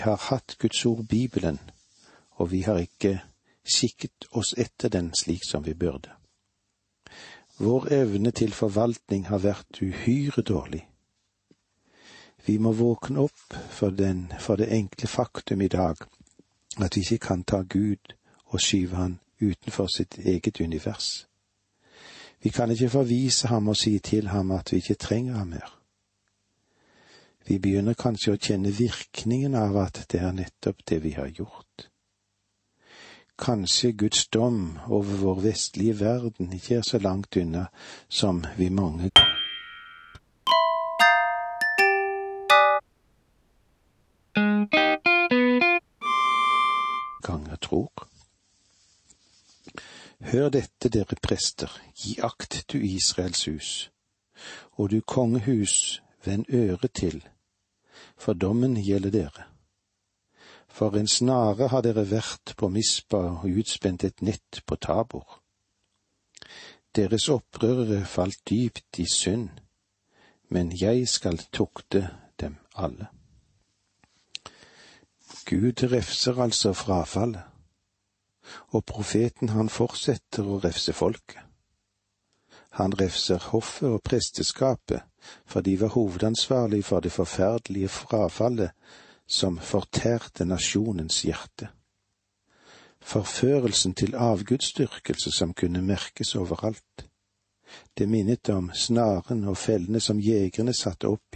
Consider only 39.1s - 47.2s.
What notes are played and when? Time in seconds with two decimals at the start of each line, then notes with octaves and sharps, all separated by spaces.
39.16 G7
40.47 E5 B5 C6
40.99 F5 A#5 D#6 G6 A6 C7
41.61 A6
41.78 G4 G5 A6 D7
42.50 D5 G#5 D6 D#6 F#6 B6
44.37 G#3
44.73 D#4 G4
45.06 F4
45.31 B3
45.61 F4
46.02 C6 D6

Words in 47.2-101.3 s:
ganger tror. Hør dette, dere prester, gi akt du Israels hus, og du kongehus, vend øret til, for dommen gjelder dere. For en snare har dere vært på Mispa og utspent et nett på Tabor. Deres opprørere falt dypt i synd, men jeg skal tukte dem alle. Gud refser altså frafallet og profeten han fortsetter å refse folket. Han refser hoffet og presteskapet, for de var hovedansvarlig for det forferdelige frafallet som fortærte nasjonens hjerte. Forførelsen til avgudsdyrkelse som kunne merkes overalt. Det minnet om snaren og fellene som jegerne satte opp